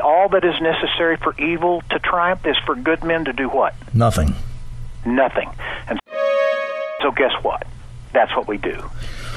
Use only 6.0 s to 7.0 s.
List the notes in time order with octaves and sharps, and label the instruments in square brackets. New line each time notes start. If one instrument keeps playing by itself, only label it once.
[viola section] C#5 D#5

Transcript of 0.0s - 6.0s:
all that is necessary for evil to triumph is for good men to do what? Nothing. Nothing. And